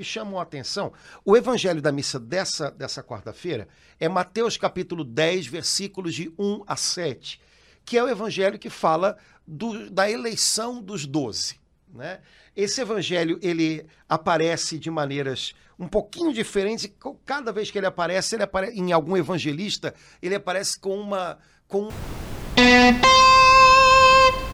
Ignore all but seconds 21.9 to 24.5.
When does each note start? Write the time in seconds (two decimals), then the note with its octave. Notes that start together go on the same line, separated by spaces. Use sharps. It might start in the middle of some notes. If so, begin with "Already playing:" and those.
22.58 B3
23.04 C5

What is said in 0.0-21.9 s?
chamam a atenção. O Evangelho da missa dessa, dessa quarta-feira é Mateus capítulo 10, versículos de 1 a 7, que é o Evangelho que fala do, da eleição dos doze. Né? Esse evangelho ele aparece de maneiras um pouquinho diferentes. Cada vez que ele aparece, ele aparece em algum evangelista, ele aparece com uma com